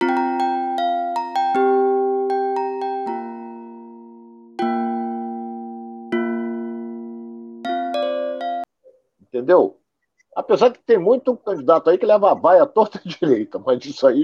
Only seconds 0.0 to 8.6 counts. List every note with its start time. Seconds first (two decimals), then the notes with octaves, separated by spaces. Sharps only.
0.01 C4 F4 A#5
0.09 G5
0.17 A#5
0.40 G5
0.78 F5
1.16 A#5
1.36 G5
1.55 C4 G4
2.30 G5
2.56 A#5
2.82 G5
3.06 A#3 F4 A#5
4.59 A#3 F4 G5
6.12 A#3 F4
7.65 C4 F4 F5
7.94 D5
8.03 C5
8.41 F5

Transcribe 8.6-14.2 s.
Entendeu? Apesar que tem muito candidato aí que leva a vaia torta direita, mas isso aí